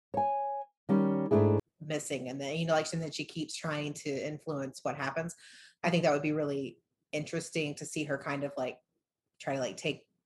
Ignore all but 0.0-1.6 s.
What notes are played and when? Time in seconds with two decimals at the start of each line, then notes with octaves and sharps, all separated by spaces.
0.14 C#5 G#5
0.89 D#3 G3 C#4
1.31 G#2 A3 D4 E4 G#4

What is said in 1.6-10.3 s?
missing, and then you know, like and then she keeps trying to influence what happens. I think that would be really interesting to see her kind of like try to like take